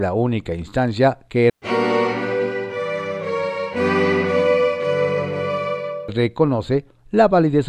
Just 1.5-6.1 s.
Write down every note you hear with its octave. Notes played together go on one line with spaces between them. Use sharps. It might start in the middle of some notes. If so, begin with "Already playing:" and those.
A#2 G3 B3 D4 F#4 A#4
G4 B4
G2 E3 G3 B4 D5
A#4 C#5
F#2 E3 B3 D4 G4 B4
B4 D5
G2 D3 F#3 B4 D5
B4 D5